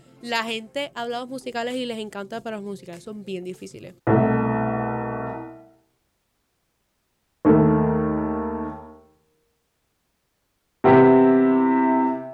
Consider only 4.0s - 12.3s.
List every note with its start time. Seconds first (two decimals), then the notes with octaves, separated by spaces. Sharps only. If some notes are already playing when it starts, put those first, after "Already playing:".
4.07 C2 B2 A3
7.45 D#2 D#3 A3
10.84 C3 E3 B3 E4 G4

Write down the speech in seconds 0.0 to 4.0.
La gente habla de los musicales y les encanta, pero los musicales son bien difíciles.